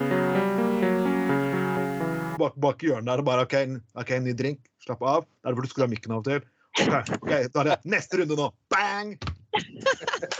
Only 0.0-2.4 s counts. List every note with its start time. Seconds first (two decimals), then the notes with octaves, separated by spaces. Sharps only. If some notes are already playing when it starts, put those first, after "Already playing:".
Already playing: C#3 B3
0.11 F#3
0.35 G3
0.58 A#3
0.82 F#3
1.05 C#4
1.29 C#3
1.53 F#3
1.77 C#3
2.00 E3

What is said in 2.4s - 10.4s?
bak, bak i hjørnet der og bare OK, n- ok, ny drink. Slapp av. Det er hvor du skulle ha mikken av og til. OK, ok, da er det neste runde nå. Bang!